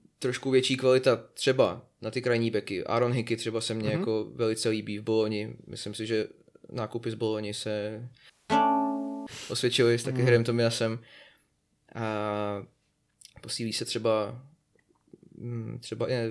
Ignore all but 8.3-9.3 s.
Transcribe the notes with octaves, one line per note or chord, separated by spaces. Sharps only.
A3 C#4 D4 D5